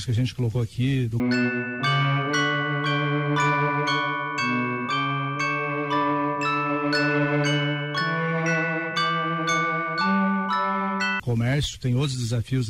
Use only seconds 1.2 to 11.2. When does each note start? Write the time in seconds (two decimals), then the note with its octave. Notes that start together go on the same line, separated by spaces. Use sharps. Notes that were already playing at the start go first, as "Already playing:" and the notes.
Already playing: B2
1.31 F#6 A6 E7
1.83 C#3 D6 G6 C#7 F#7
2.33 D3 C#6 F#6 B6 F#7
2.84 C#6 G6 D7 G7
3.36 B5 D6 F#6 A6 D7
3.87 C#6 F#6 C#7 G7
4.38 B2 C#6 G6 C#7 E7
4.88 C#3 D6 G6 D7 G7
5.40 D3 C#6 G6 C#7 E7
5.90 B5 D6 A6
6.41 D3 E6 A6 E7
6.93 F#6 A6 E7
7.44 G6 C#7 F#7
7.94 E3 C#6 F#6 A6
8.46 F#6 B6 E7
8.96 E3 D6 G6 C#7 F#7
9.47 D6 F#6 C#7
9.98 G3 A5 D6 F#6
10.49 G3 B5 E6 A6
11.00 F#6 B6 E7 G7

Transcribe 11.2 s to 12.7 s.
comércio, tem outros desafios